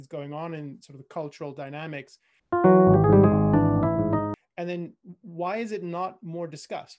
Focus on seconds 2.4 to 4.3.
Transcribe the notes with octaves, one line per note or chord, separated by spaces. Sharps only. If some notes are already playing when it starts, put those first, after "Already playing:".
F4
E3 F#3 F#4
G#1
G4
G#4
G#2 G3 G4
G#3 G#4
G#1
E3 D4 D5
A1
E4 E5
G#2
D#4 D#5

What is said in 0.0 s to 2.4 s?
is going on in sort of the cultural dynamics,